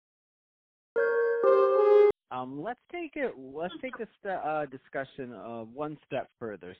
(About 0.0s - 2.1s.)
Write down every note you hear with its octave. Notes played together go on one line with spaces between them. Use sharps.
A#4 C#5 G6
G4 C5
G#4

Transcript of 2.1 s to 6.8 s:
Um, let's take it. Let's take this uh, discussion uh, one step further.